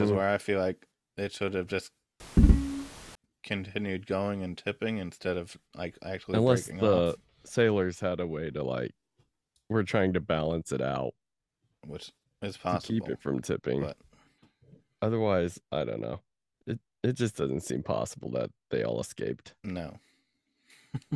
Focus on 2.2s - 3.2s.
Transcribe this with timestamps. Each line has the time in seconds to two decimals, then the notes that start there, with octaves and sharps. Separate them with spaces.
2.37 B3
2.43 D4
2.49 C#4